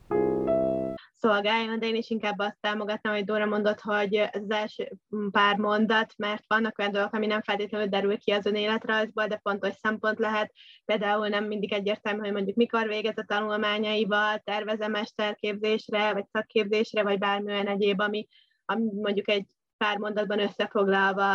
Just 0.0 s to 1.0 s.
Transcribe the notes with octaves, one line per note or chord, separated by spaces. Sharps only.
C2 F4 G#4
E5